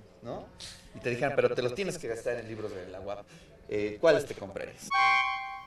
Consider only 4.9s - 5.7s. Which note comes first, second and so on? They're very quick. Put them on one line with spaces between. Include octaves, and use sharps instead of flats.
C#6 G5 C6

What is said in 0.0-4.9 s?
¿no? Y te dijeran, pero te los tienes que gastar en libros de la UAP, eh, ¿cuáles te comprarías?